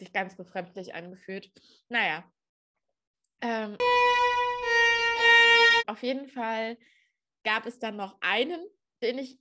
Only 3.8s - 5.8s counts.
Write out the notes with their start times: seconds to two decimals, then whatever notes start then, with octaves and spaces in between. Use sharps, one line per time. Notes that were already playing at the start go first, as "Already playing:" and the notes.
Already playing: B4
4.64 A#4
5.17 A#4